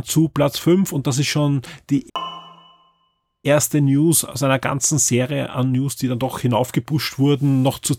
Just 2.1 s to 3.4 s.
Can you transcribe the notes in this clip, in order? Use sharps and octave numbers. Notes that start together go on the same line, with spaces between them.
C6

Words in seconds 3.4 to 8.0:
erste News aus einer ganzen Serie an News, die dann doch hinaufgepusht wurden, noch zur